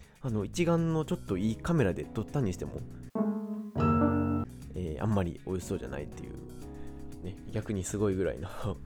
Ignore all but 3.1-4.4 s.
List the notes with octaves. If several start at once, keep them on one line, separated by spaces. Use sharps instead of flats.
G#3 A3
F#1 D#2 A#3 E6
D4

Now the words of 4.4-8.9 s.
えー、あんまり美味しそうじゃないっていう、ね、逆にすごいぐらいの